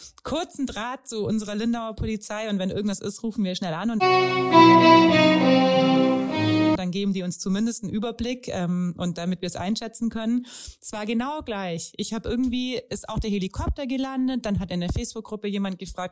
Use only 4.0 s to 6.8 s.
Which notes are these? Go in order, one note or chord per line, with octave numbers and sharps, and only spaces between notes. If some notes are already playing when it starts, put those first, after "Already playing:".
Already playing: C3 F#3 F#4
B2 F#3 E4
E4
C3 F#3 D#4
C4
C3 E3 G3
A2 F#3 D#4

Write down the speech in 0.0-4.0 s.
kurzen Draht zu unserer Lindauer Polizei und wenn irgendwas ist, rufen wir schnell an und